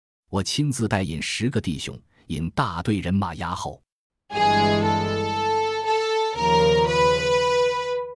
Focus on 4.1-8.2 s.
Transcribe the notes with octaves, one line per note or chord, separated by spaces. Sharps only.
G1 G2 E3 G#3 G#4
A4
A4
D#2 C#3 F3 A#4
B4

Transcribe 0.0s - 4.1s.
我亲自带引十个弟兄，引大队人马压后。